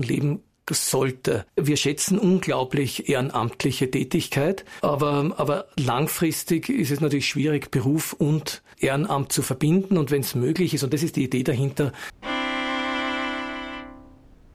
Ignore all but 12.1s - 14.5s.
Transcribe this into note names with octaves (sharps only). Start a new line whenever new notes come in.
C4 D4 E4 B5